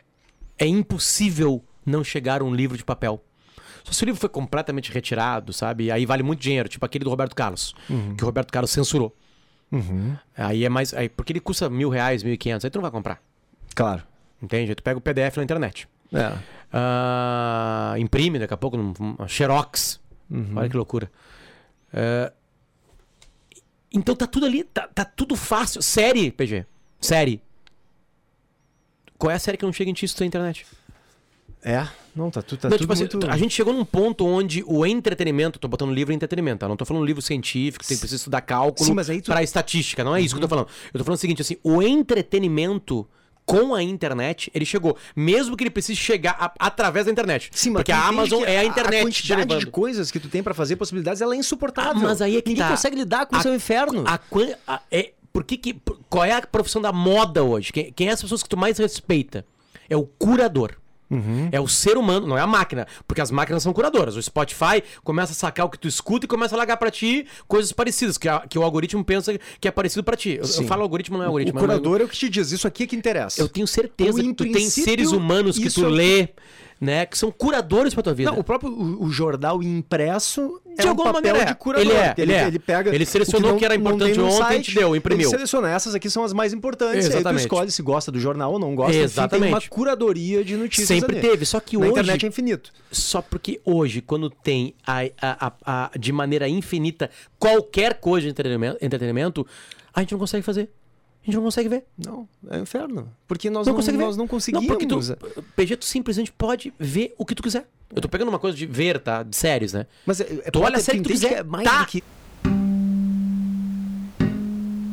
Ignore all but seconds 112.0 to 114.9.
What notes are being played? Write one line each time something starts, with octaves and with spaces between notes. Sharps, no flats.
G3
G#3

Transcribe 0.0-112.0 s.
É impossível não chegar um livro de papel. Só se o livro foi completamente retirado, sabe? Aí vale muito dinheiro, tipo aquele do Roberto Carlos, que o Roberto Carlos censurou. Aí é mais. Aí, porque ele custa mil reais, mil e quinhentos, aí tu não vai comprar. Claro. Entende? Tu pega o PDF na internet. É. Ah, imprime daqui a pouco, uma Xerox. Uhum. Olha que loucura. É, então tá tudo ali, tá, tá tudo fácil. Série, PG. Série. Qual é a série que não chega em ti se tu tem internet? É, não, tá, tu, tá Não, tudo tipo assim, muito... a gente chegou num ponto onde o entretenimento, tô botando livro em entretenimento, tá? Não tô falando livro científico, tem que precisar estudar cálculo Sim, mas aí tu- pra estatística, não é isso que eu Uhum. tô falando. Eu tô falando o seguinte, assim, o entretenimento com a internet, ele chegou. Mesmo que ele precise chegar a- através da internet. Sim, mas porque a Amazon é a internet. A quantidade de coisas que tu tem pra fazer, possibilidades, ela é insuportável. Ah, mas aí é que Ninguém tá. consegue lidar com o seu inferno. A, quan- a- é, por que que, qual é a profissão da moda hoje? Quem, quem é as pessoas que tu mais respeita? É o curador. Uhum. É o ser humano, não é a máquina, porque as máquinas são curadoras. O Spotify começa a sacar o que tu escuta e começa a largar pra ti coisas parecidas, que, a- que o algoritmo pensa que é parecido pra ti. Eu, eu falo algoritmo, não é o algoritmo. é curador é o que te diz, isso aqui é que interessa. Eu tenho certeza que tu tem seres humanos que tu é o lê, né, que são curadores pra tua vida. Não, o próprio o, o jornal impresso De é um alguma papel maneira, de curador. ele é, porque ele é. ele pega Ele selecionou o que era importante tem no ontem e te deu, imprimiu. Ele seleciona, essas aqui são as mais importantes, e aí tu Exatamente. escolhe se gosta do jornal ou não gosta. enfim, Exatamente. tem uma curadoria de notícias Sempre ali. teve, só que Na hoje internet é infinito. Só porque hoje, quando tem a, a- a- a- de maneira infinita qualquer coisa de entretenimento, entretenimento, a gente não consegue fazer. A gente não consegue ver. Não, é um inferno. Porque nós não, não, nós não conseguimos. porque tu, PG, tu simplesmente pode ver o que tu quiser. Eu tô pegando uma coisa de ver, tá? De séries, né? Mas é, é Tu olha a série que tu quiser, é mais tá do que